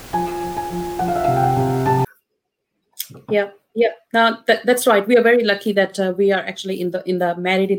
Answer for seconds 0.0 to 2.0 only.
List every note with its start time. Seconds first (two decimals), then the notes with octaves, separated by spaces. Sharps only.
0.13 F3 G#5
0.42 F3
0.57 G#5
0.70 F3
0.99 F3 F#5
1.08 F5
1.15 E5
1.24 C3 F5
1.36 G5
1.43 F#5
1.56 C3
1.86 C3 A5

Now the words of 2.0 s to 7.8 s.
Yeah, yeah. Now that, that's right. We are very lucky that uh, we are actually in the in the married in